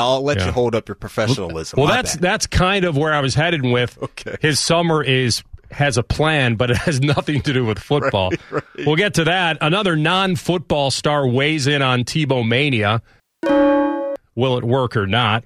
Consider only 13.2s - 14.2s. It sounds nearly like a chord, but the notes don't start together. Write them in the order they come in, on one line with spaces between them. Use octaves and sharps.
E4 C#5 D4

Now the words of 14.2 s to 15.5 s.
Will it work or not?